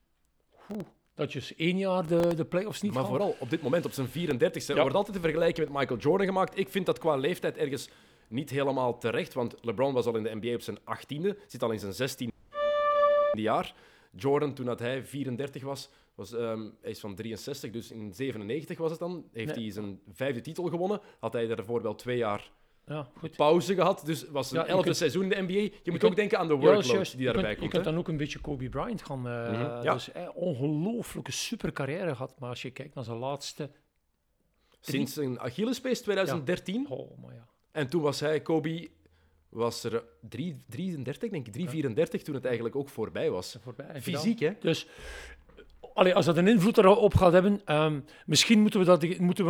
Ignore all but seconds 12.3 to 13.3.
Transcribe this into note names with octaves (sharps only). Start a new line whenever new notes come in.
D5
D5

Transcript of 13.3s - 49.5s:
jaar. Jordan, toen dat hij 34 was, was ehm, hij is van 63, dus in 97 was het dan. Heeft Nee. hij zijn vijfde titel gewonnen. Had hij daarvoor wel twee jaar Ja, goed. pauze gehad. Dus was een Ja, elfde kunt- seizoen in de NBA. Je, moet kunt- ook denken aan de Ja, workload juist. die daarbij kunt, komt. Je kunt dan ook een beetje Kobe Bryant gaan. ja. Dus eh, ongelooflijke super carrière gehad. Maar als je kijkt naar zijn laatste... Sinds zijn Achillespees 2013. Oh, maar ja. En toen was hij, Kobe, was er drie- 33, denk ik, 3,34 toen het eigenlijk ook voorbij was. Voorbij, gedaan. Fysiek, hè? Dus allee, als dat een invloed erop gaat hebben, ehm, misschien moeten we, dat, moeten we